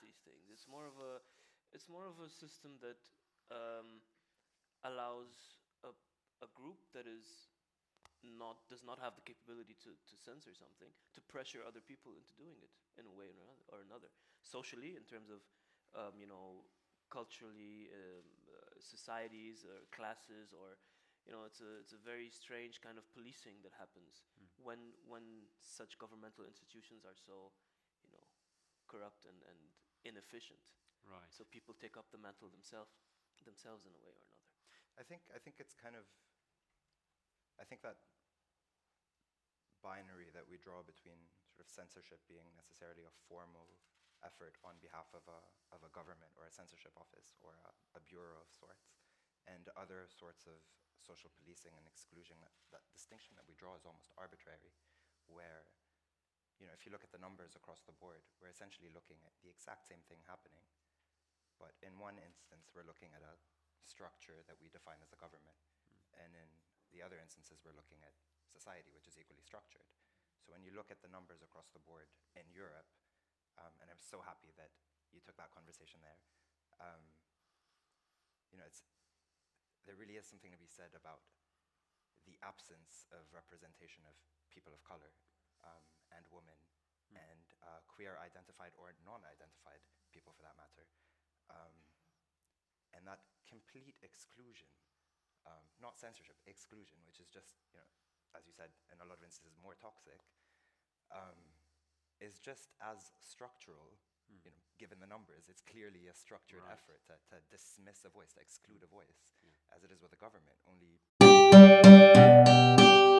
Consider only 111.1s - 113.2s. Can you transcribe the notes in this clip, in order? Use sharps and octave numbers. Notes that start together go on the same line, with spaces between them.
G4
G3
G3
B2
G4
G4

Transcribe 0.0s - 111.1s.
these things. It's more of a it's more of a system that um, allows a, a group that is not does not have the capability to, to censor something to pressure other people into doing it in a way or another, or another. socially in terms of um, you know culturally um, uh, societies or classes or you know it's a it's a very strange kind of policing that happens mm. when when such governmental institutions are so you know corrupt and, and inefficient Right. So people take up the mantle themselves themselves in a way or another. I think I think it's kind of I think that binary that we draw between sort of censorship being necessarily a formal effort on behalf of a, of a government or a censorship office or a, a bureau of sorts, and other sorts of social policing and exclusion, that, that distinction that we draw is almost arbitrary, where, you know, if you look at the numbers across the board, we're essentially looking at the exact same thing happening, but in one instance, we're looking at a structure that we define as a government. Mm. And in the other instances, we're looking at society, which is equally structured. So when you look at the numbers across the board in Europe, um, and I'm so happy that you took that conversation there, um, you know, it's, there really is something to be said about the absence of representation of people of color um, and women mm. and uh, queer identified or non identified people for that matter um, and that complete exclusion, um, not censorship, exclusion, which is just, you know, as you said, in a lot of instances more toxic, um, is just as structural, hmm. you know, given the numbers. It's clearly a structured right. effort to, to, dismiss a voice, to exclude a voice, yeah. as it is with the government. Only,